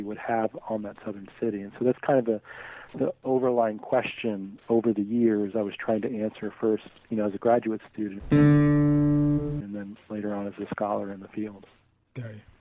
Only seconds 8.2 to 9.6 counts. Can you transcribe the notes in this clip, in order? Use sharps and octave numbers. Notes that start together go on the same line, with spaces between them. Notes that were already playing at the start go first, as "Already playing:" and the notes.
D3